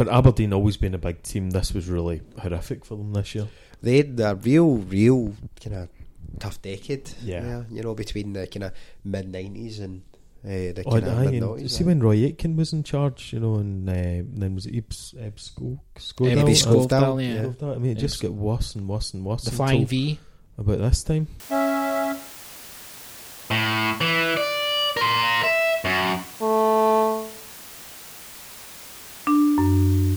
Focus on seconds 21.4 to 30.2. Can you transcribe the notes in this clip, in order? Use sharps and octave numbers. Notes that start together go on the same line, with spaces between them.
C#4 E5
A2
E3
D5
A#4 C6
E5
F#2
A3
D4
F#2